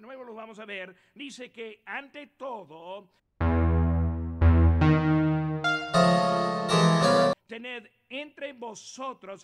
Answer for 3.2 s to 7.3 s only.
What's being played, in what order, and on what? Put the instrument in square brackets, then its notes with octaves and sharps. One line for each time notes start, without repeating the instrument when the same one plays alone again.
[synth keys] E2
E2
D#3
F5
[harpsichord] C#2 F3 A3 D#5
E3 G#3 G4 A4 A#4
C2 B3 C#4 D5 F5 B5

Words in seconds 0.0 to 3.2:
nuevo lo vamos a ver, dice que ante todo